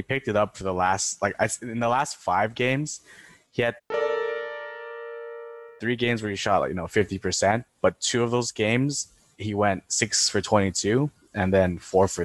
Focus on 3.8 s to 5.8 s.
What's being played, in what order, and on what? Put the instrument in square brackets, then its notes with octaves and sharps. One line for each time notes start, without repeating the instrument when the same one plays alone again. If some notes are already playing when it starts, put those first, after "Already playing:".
[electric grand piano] A4 A#4 D5